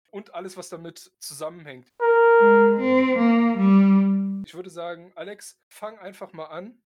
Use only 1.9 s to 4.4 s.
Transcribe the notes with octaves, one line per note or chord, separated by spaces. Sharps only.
A#4
G#3
C4
A#3
G3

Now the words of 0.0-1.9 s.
und alles, was damit zusammenhängt.